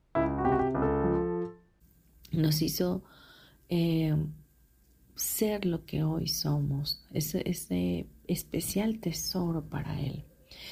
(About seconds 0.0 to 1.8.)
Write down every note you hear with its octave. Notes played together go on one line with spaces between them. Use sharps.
C#2 E4
F#4
C3 G4
F#4
G4
C#2
A4
F3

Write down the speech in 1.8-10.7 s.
nos hizo eh, ser lo que hoy somos, ese, ese especial tesoro para Él.